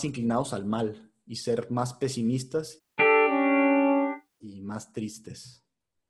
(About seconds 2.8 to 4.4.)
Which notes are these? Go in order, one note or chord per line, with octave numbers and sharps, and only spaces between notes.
D4 G4 A4
C#4